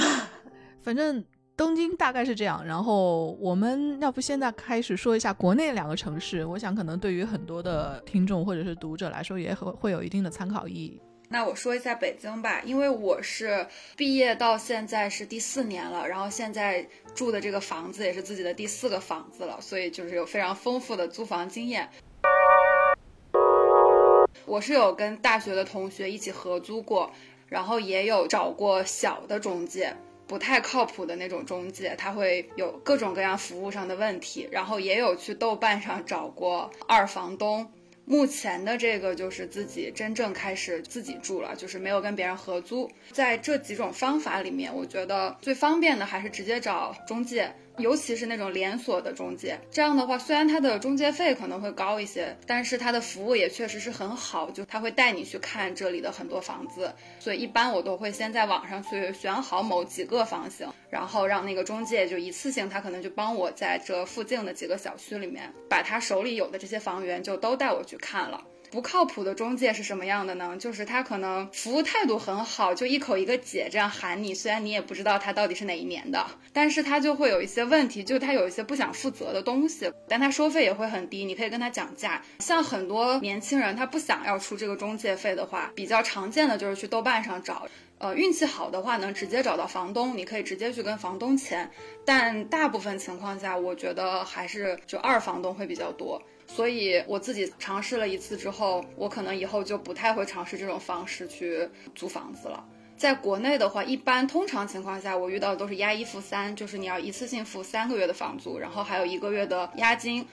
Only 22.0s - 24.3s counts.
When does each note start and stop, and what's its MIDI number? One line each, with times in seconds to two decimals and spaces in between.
22.24 22.94 73
22.24 22.94 74
22.24 22.94 78
22.24 22.94 82
22.24 22.94 86
23.34 24.25 66
23.34 24.25 68
23.34 24.25 70
23.34 24.25 71
23.34 24.25 73
23.34 24.25 75